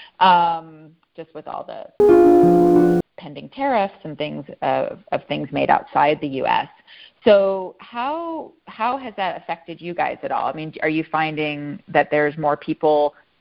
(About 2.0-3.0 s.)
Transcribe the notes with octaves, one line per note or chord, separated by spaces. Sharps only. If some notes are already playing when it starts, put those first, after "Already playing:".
Already playing: B3 G#4
D4 F4
D4
F3
B3
D4 F#4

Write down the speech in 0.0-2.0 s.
um, just with all the